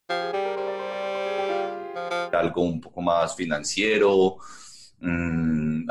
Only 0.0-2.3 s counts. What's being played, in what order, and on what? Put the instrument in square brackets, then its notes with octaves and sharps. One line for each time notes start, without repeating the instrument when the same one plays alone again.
[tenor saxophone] F3 [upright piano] G4
[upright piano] G#4
[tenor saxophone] G3 [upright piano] G4
[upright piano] A#4
[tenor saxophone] G3 [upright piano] C5
[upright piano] D5
C5
D5
C5
C5
G#4
G4
F4
[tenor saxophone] F3
F3